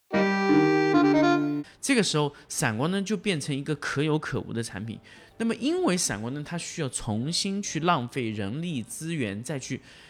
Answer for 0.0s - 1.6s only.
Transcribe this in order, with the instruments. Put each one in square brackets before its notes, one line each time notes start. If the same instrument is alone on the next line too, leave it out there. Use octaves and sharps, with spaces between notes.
[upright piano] G3 [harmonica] A#3 D#4 G4
[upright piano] D3
D#3
[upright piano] D3 [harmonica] F4
[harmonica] G4
D#4
F4